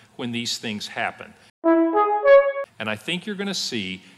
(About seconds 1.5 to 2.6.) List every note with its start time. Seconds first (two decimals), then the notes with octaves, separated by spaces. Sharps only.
1.64 E4
1.94 G#4
2.25 C#5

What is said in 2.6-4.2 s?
And I think you're going to see,